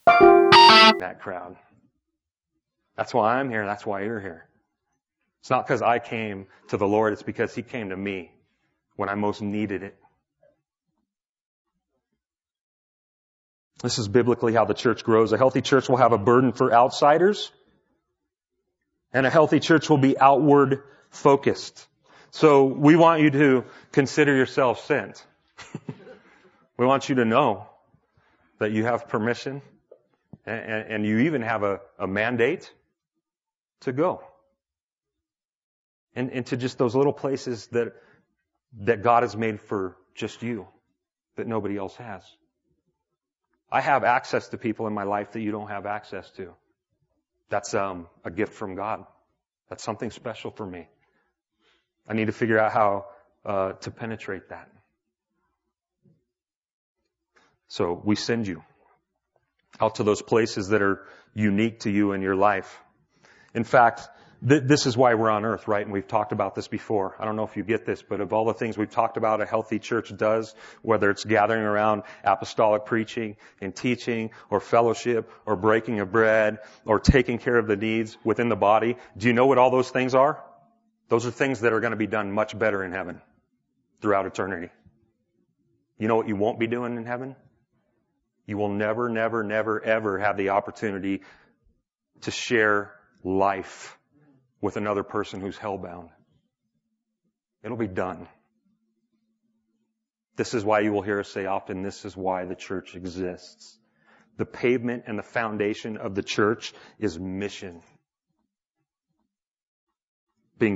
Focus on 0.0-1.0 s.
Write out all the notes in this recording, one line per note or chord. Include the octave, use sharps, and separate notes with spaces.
F5 D6
F4 G4
F2 A#5
A3 E5